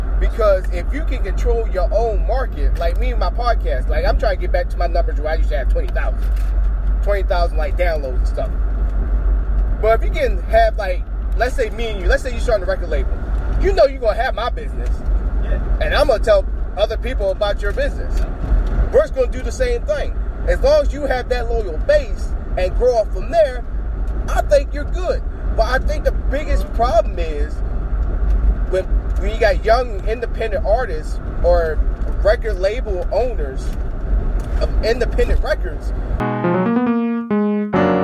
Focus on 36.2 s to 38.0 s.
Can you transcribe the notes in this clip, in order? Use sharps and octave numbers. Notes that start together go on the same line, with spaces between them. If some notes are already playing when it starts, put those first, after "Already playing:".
Already playing: B2 G#3 D#4 F#4
F3
F#3
A#3
B3
A#3
G#3
F#1 F2 F3 F#3 A#3 D4